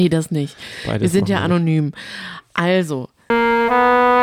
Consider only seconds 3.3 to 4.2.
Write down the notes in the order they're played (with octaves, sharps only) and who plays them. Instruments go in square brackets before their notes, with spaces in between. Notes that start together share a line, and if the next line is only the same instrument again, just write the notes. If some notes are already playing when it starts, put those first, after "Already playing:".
Already playing: [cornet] A#3
B3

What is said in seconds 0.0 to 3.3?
nee, das nicht. Beides Wir sind ja anonym. Also,